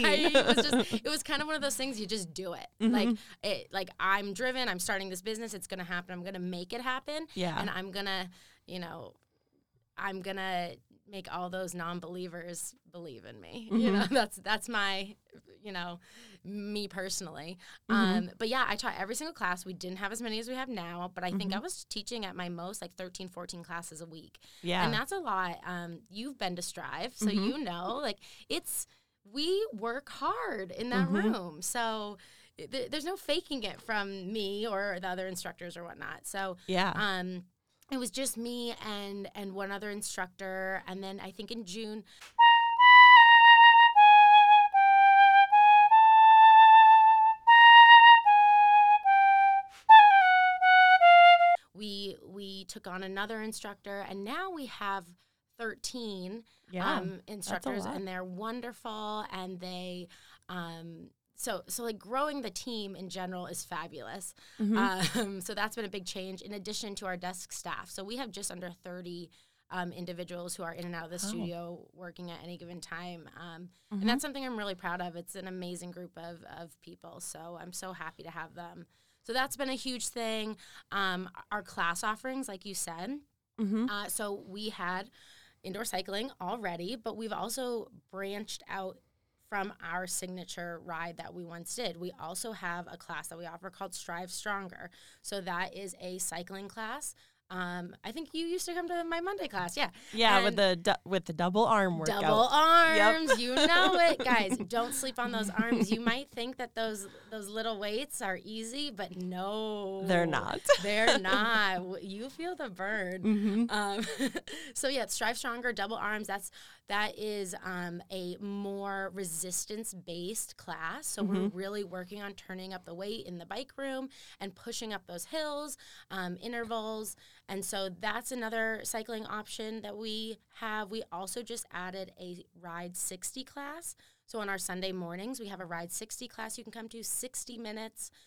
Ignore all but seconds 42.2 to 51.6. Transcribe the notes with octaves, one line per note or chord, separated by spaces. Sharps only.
A#5
B5
A#5
G#5
G5
G#5
A5
A#5
G#5
G5
A5
G#5
G5
F#5
F#5
F5
F5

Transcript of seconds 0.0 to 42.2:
I, it was just it was kind of one of those things you just do it. Mm-hmm. Like it like I'm driven, I'm starting this business, it's gonna happen. I'm gonna make it happen. Yeah. And I'm gonna, you know, I'm gonna make all those non-believers believe in me. Mm-hmm. You know, that's that's my, you know, me personally. Mm-hmm. Um, but yeah, I taught every single class. We didn't have as many as we have now, but I think Mm-hmm. I was teaching at my most like 13, 14 classes a week. Yeah. And that's a lot. Um, you've been to Strive, so Mm-hmm. you know, like it's we work hard in Mm-hmm. that room. So th- there's no faking it from me or the other instructors or whatnot. So Yeah. um, it was just me and and one other instructor, and then I think in June